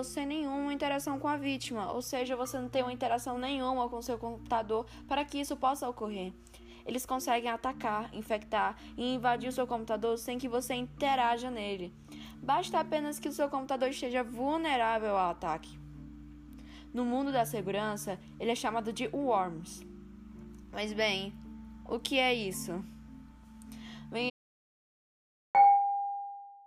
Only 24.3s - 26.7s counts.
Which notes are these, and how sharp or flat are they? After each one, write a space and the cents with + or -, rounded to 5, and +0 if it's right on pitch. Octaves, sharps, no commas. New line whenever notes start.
G5 +40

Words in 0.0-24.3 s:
sem nenhuma interação com a vítima, ou seja, você não tem uma interação nenhuma com o seu computador para que isso possa ocorrer. Eles conseguem atacar, infectar e invadir o seu computador sem que você interaja nele. Basta apenas que o seu computador esteja vulnerável ao ataque. No mundo da segurança, ele é chamado de worms. Mas bem, o que é isso? Bem,